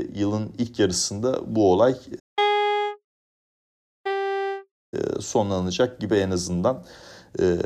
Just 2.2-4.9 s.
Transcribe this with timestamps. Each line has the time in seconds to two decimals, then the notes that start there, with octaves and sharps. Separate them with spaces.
2.38 G#4
4.06 G4